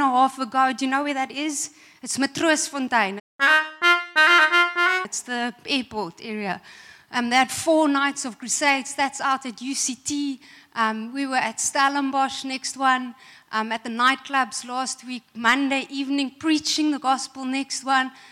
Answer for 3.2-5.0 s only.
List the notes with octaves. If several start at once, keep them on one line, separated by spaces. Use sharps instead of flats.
C#4
D#4
F4
D#4
F4
D#4
F4
F4
F#4